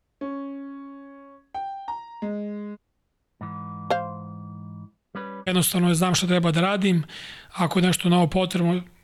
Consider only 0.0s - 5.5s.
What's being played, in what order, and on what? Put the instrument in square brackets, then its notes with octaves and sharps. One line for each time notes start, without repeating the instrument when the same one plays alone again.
[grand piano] C#4
G5
A#5
G#3
[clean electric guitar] G#2 E3
[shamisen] C5 F5
[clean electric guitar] G3 C#4 B4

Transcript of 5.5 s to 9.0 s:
Jednostavno znam šta treba da radim, ako je nešto novo potrebno,